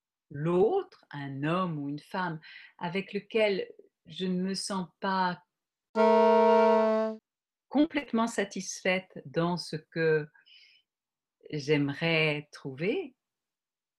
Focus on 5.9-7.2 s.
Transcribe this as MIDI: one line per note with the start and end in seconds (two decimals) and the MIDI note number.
5.97 7.12 57
5.97 6.86 70